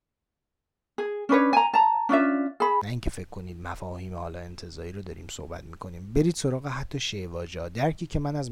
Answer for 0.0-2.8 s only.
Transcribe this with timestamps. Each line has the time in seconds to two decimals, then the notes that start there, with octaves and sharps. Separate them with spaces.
0.98 G#4
1.29 C#4 D4 B4 C#5
1.53 G#5 A#5
1.74 A5 A#5
2.09 C#4 D4 F4 E5
2.60 G#4 B5